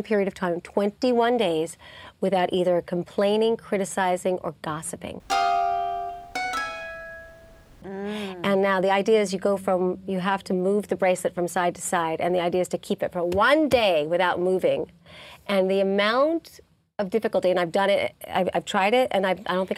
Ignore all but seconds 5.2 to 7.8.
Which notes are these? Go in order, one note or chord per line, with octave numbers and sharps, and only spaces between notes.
G4 F5 D#6
F#5
E5 G#5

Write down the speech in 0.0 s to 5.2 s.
period of time, 21 days, without either complaining, criticizing, or gossiping.